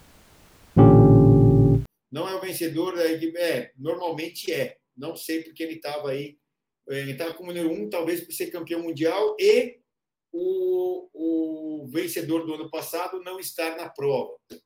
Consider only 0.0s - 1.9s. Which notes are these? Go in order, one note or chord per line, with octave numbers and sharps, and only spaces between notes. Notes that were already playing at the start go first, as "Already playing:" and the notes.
A1 A#2 D3 C#4 G4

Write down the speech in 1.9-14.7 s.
não é o vencedor da equipe. É, normalmente é. Não sei porque ele estava aí. Ele estava como número 1, um, talvez por ser campeão mundial e o, o vencedor do ano passado não estar na prova.